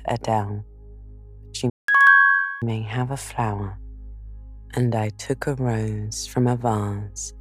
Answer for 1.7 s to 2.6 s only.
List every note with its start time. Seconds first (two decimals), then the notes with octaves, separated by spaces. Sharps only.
1.88 G#6
1.95 C#6
2.01 G#6
2.07 G6